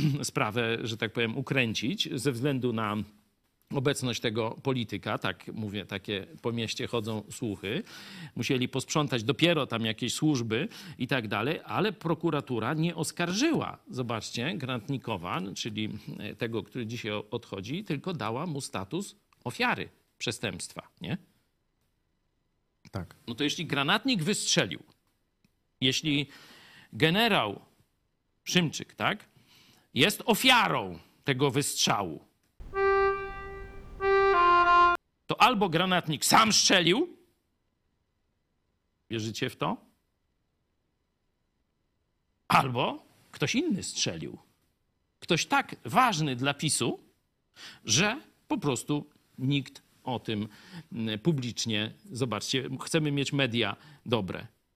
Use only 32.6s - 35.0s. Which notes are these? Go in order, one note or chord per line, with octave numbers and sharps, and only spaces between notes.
G4
G4
F4
F4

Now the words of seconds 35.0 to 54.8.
to albo granatnik sam strzelił, wierzycie w to? Albo ktoś inny strzelił. Ktoś tak ważny dla PiSu, że po prostu nikt o tym publicznie, zobaczcie, chcemy mieć media dobre.